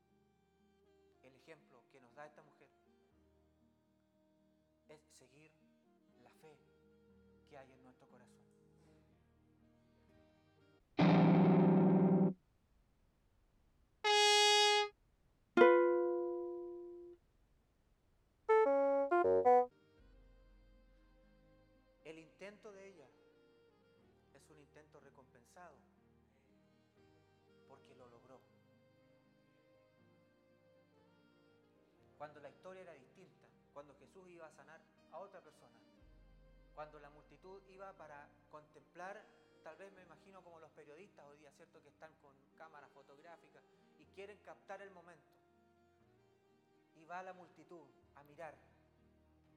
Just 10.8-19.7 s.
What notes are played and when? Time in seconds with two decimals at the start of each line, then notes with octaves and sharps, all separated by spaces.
10.99 E3 F#3 G3 C4 D4 F#4
14.05 G#4
15.57 F4 B4
18.49 A4
18.65 C#4
19.11 F4
19.24 F#2
19.45 B3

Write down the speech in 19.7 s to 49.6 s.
El intento de ella es un intento recompensado porque lo logró. Cuando la historia era distinta, cuando Jesús iba a sanar a otra persona, cuando la multitud iba para contemplar tal vez me imagino como los periodistas hoy día, ¿cierto? Que están con cámaras fotográficas y quieren captar el momento. Y va la multitud a mirar.